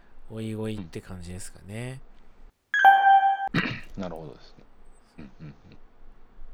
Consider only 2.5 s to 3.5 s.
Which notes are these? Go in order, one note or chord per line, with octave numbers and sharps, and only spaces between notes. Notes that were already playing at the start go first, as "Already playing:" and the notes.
G#6
G6
G5